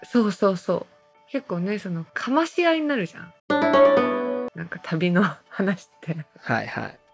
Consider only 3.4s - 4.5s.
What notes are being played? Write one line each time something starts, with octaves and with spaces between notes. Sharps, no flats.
D4
E4
C#4
D5
B3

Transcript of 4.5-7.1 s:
なんか旅の話って。はいはい。